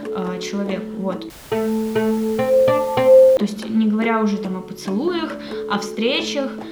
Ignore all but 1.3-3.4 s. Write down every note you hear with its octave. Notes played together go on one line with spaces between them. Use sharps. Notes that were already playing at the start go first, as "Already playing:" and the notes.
A3
A3
C4
D4
C4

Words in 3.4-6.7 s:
То есть не говоря уже там о поцелуях, о встречах,